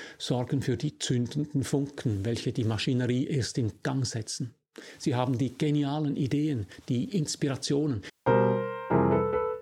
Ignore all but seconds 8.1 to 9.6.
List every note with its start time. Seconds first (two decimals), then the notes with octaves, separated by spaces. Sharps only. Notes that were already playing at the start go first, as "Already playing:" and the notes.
8.26 B2 G3 A#4 C5
8.90 F2 C3 E3 G3 G#4 A#4
9.11 A4 B4
9.32 A4 B4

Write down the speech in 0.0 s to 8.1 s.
sorgen für die zündenden Funken, welche die Maschinerie erst in Gang setzen. Sie haben die genialen Ideen, die Inspirationen.